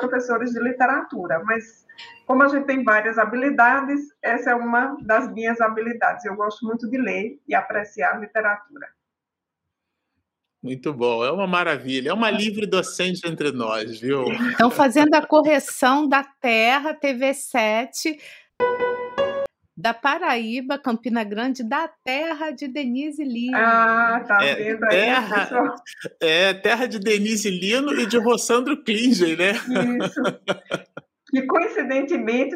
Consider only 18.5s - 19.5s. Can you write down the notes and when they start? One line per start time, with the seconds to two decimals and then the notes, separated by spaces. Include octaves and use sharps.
18.60 B4
18.80 B4
19.18 C#5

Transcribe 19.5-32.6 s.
da Paraíba, Campina Grande, da terra de Denise Lino. Ah, tá é, vendo aí, terra, É, terra de Denise Lino e de Rossandro Klingen, né? Isso. E coincidentemente